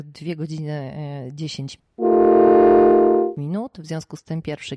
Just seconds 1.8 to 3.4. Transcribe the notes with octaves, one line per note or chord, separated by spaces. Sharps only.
A3 D#4 F4 G4 A#4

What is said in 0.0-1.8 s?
2 godziny 10